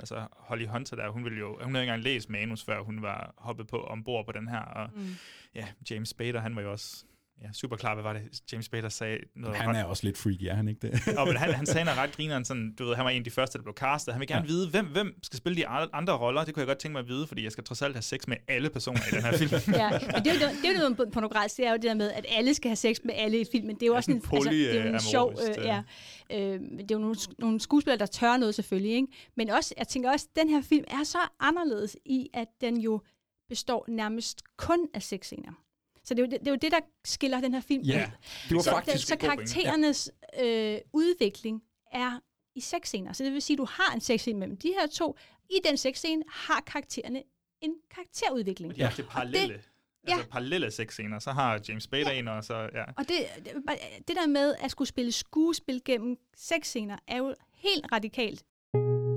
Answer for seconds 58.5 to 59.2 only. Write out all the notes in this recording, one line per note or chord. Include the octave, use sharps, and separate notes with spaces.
B2 G#4